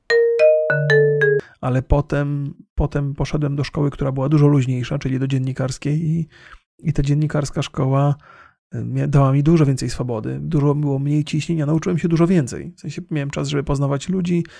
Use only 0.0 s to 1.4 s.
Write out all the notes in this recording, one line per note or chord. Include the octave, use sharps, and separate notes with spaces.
A#4
D#5
D3
A4
G#4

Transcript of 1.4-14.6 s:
ale potem, potem poszedłem do szkoły, która była dużo luźniejsza, czyli do dziennikarskiej i, i ta dziennikarska szkoła dała mi dużo więcej swobody, dużo było mniej ciśnienia, nauczyłem się dużo więcej. W sensie miałem czas, żeby poznawać ludzi,